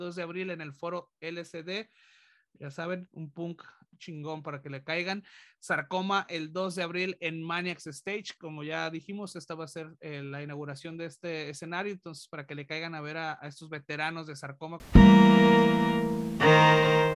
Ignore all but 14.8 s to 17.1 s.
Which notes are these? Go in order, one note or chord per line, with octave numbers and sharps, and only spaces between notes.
E3 G3 A3 A#3 A#4
D#3 A#4 C5